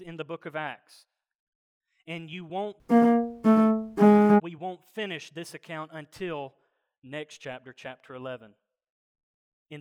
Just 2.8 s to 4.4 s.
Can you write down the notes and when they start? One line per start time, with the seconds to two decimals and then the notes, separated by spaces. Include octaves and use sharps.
2.90 A#3
3.45 A3
3.99 G#3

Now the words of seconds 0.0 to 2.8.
in the book of Acts. And you won't,